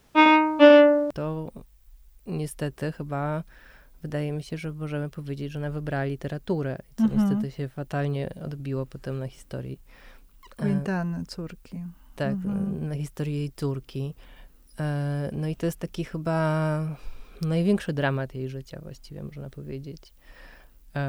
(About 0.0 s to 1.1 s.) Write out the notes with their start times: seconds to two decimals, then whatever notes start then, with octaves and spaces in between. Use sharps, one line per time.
0.16 D#4
0.60 D4